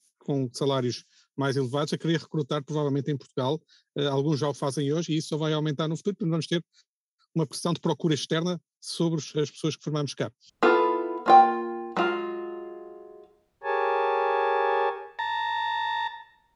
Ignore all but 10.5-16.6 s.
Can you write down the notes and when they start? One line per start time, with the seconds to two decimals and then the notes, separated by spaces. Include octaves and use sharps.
10.63 B3 E4 F4 A4
11.26 A#3 F4 G5
11.97 F#3 G#3 F4
13.63 G4 G#4 A#4 C#5 G#5 A5
15.19 A5 A#5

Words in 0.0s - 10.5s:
com salários mais elevados a querer recrutar provavelmente em Portugal. Uh, alguns já o fazem hoje e isso só vai aumentar no futuro, porque vamos ter uma pressão de procura externa sobre as pessoas que formamos cá.